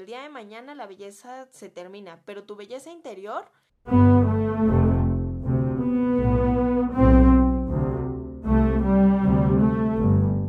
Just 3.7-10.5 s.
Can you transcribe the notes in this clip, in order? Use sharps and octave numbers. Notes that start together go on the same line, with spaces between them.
G1 G2 B3
A3
F1 F2 C3
D2 C3
B3
B1 A2
B1 A2 C4
D2 C3
C2 C3 A3
G3
D2 C3
A3
G1 G2